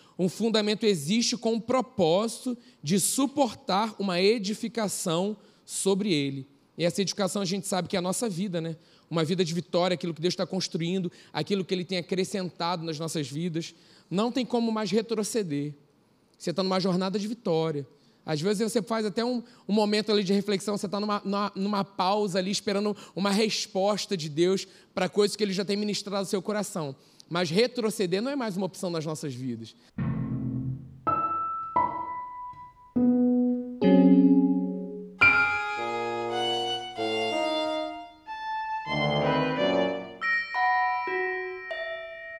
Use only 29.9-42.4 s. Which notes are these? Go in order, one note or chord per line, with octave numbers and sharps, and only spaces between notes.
E1 C3 E3 A3
E6
B5
B3
F#3 C4 C#4 G#4
G#4 F6 D7
A#2
F#5 F#6
A2 F5
D#4
A5
D2 D#3 C6
C4 B4
F#2 A#2 D5
E6 A#6 D7
F#5 B5 D7
F#4
E5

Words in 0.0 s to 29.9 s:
Um fundamento existe com o propósito de suportar uma edificação sobre ele. E essa edificação a gente sabe que é a nossa vida, né? Uma vida de vitória, aquilo que Deus está construindo, aquilo que Ele tem acrescentado nas nossas vidas. Não tem como mais retroceder. Você está numa jornada de vitória. Às vezes você faz até um, um momento ali de reflexão, você está numa, numa, numa, pausa ali, esperando uma resposta de Deus para coisas que Ele já tem ministrado no seu coração. Mas retroceder não é mais uma opção nas nossas vidas.